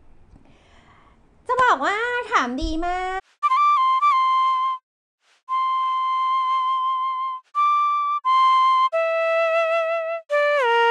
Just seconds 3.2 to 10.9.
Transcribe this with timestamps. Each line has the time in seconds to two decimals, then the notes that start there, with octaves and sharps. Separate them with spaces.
3.43 D6
3.50 C6
3.57 D6
3.77 C6
4.01 D6
4.12 C6
5.49 C6
7.55 D6
8.24 C6
8.93 E5
10.30 D5
10.64 A#4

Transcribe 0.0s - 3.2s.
จะบอกว่าถามดีมา